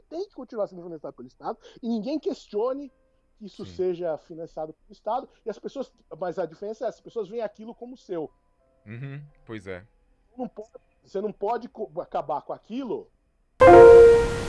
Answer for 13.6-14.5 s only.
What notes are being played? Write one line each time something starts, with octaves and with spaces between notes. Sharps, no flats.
C5
F4
A#4